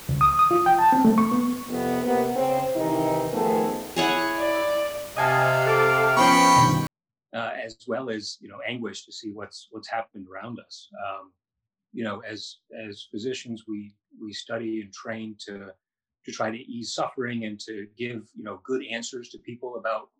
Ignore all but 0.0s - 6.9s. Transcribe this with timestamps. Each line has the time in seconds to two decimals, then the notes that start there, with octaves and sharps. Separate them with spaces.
0.09 C#2
0.21 D#6
0.39 D#6
0.51 F4
0.66 G5
0.79 A5
0.92 C4
1.05 A3
1.18 C#6
1.32 B3
1.69 F2 C3 B3
2.03 C3 A#3 B3
2.35 C#3 C4
2.75 C3 D#3 E3 D#4
3.33 D#3 F3 A3 B3 G#4
3.96 E4 G#4 C#5 F#5
4.38 D5
5.16 C3 D#5 F5 G#5 A5
5.66 A4 A5 D6
6.17 F3 B3 C#4 G5 B5 C#6
6.56 G2 B2 D#3